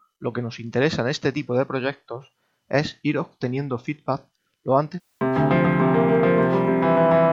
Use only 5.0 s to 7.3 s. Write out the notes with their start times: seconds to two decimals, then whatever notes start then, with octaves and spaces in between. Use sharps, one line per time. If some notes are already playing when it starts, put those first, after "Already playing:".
5.21 C3
5.36 D2
5.51 F3
5.65 F3
5.80 C3
5.94 A#3
6.09 A#3
6.23 F3
6.38 C3
6.53 G3
6.67 C3
6.82 E3
6.97 E3
7.11 E3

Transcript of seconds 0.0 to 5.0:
lo que nos interesa en este tipo de proyectos es ir obteniendo feedback lo antes